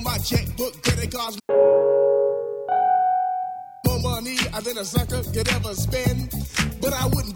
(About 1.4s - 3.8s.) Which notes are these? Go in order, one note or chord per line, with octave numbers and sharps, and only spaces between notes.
G#4 A#4 C#5
F#5 G5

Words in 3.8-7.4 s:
more money than a sucker could ever spend. But I wouldn't